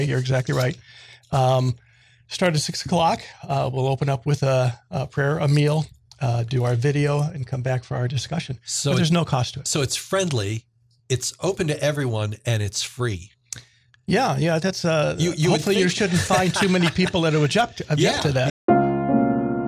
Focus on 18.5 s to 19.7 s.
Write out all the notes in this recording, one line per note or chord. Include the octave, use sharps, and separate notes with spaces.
C#2 F4
B2 A#3 C#4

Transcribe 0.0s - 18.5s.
You're exactly right. Um, start at six o'clock. Uh, we'll open up with a, a prayer, a meal, uh, do our video, and come back for our discussion. So but there's no cost to it. So it's friendly, it's open to everyone, and it's free. Yeah, yeah, that's uh. You, you hopefully, you shouldn't find too many people that object object yeah, to that.